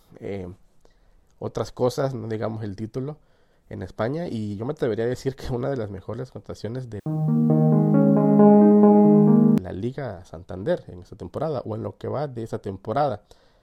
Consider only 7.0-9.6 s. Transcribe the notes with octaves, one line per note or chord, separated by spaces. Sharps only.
D#3
A#3
D#3
G#3
C#4
G#3
G#3
D#4
G#3
D#3
A#3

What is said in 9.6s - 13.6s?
la Liga Santander en esta temporada o en lo que va de esa temporada.